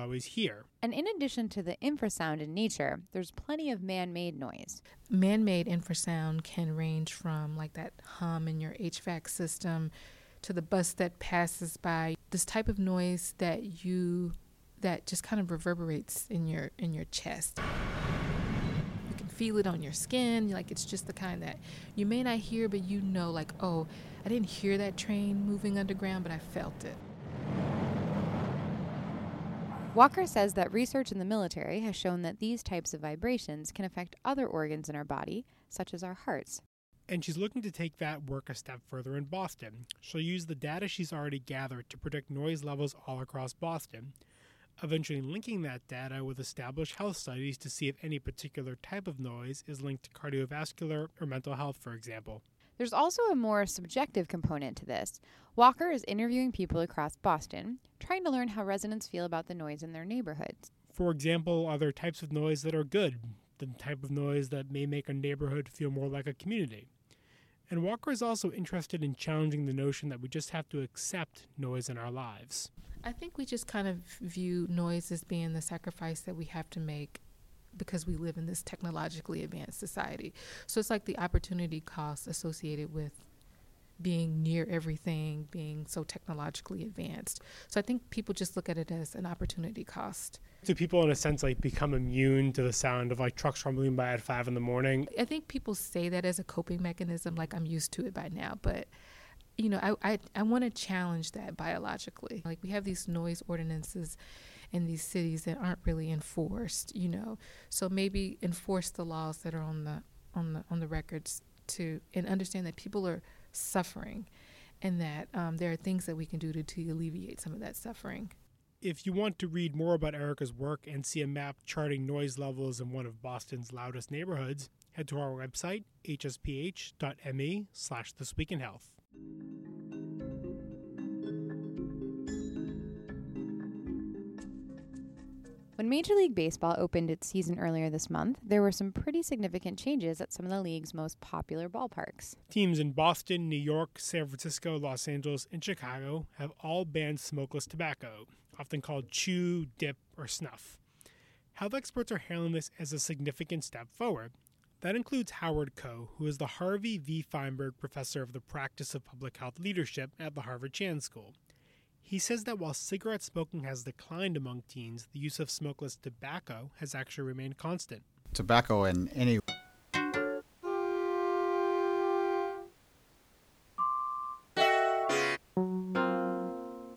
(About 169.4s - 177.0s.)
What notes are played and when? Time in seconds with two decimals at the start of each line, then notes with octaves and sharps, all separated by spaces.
169.48 F#5
169.94 D4 F#4 C5
170.14 D4 A4 C#5 F6 A6
170.64 F4 G4
173.78 C6 D6
174.56 F#4 A4 D#5 E5 G5
175.09 C#3 B3 F4 G#4 C#6 D7
175.57 F#3
175.95 A#3 C4 F4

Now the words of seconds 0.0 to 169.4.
always hear. And in addition to the infrasound in nature, there's plenty of man made noise. Man made infrasound can range from like that hum in your HVAC system to the bus that passes by. This type of noise that you that just kind of reverberates in your in your chest feel it on your skin. Like it's just the kind that you may not hear, but you know, like, oh, I didn't hear that train moving underground, but I felt it. Walker says that research in the military has shown that these types of vibrations can affect other organs in our body, such as our hearts. And she's looking to take that work a step further in Boston. She'll use the data she's already gathered to predict noise levels all across Boston, eventually linking that data with established health studies to see if any particular type of noise is linked to cardiovascular or mental health, for example. There's also a more subjective component to this. Walker is interviewing people across Boston, trying to learn how residents feel about the noise in their neighborhoods. For example, are there types of noise that are good? The type of noise that may make a neighborhood feel more like a community? And Walker is also interested in challenging the notion that we just have to accept noise in our lives. I think we just kind of view noise as being the sacrifice that we have to make because we live in this technologically advanced society. So it's like the opportunity cost associated with being near everything, being so technologically advanced. So I think people just look at it as an opportunity cost. Do people, in a sense, like become immune to the sound of like trucks rumbling by at five in the morning? I think people say that as a coping mechanism, like I'm used to it by now, but you know, I I, I want to challenge that biologically. Like we have these noise ordinances in these cities that aren't really enforced, you know. So maybe enforce the laws that are on the on the on the records to and understand that people are suffering and that um, there are things that we can do to, to alleviate some of that suffering. If you want to read more about Erica's work and see a map charting noise levels in one of Boston's loudest neighborhoods, head to our website, hsph.me slash This Week in Health. When Major League Baseball opened its season earlier this month, there were some pretty significant changes at some of the league's most popular ballparks. Teams in Boston, New York, San Francisco, Los Angeles, and Chicago have all banned smokeless tobacco, often called chew, dip, or snuff. Health experts are hailing this as a significant step forward. That includes Howard Koh, who is the Harvey V. Fineberg Professor of the Practice of Public Health Leadership at the Harvard Chan School. He says that while cigarette smoking has declined among teens, the use of smokeless tobacco has actually remained constant. Tobacco in any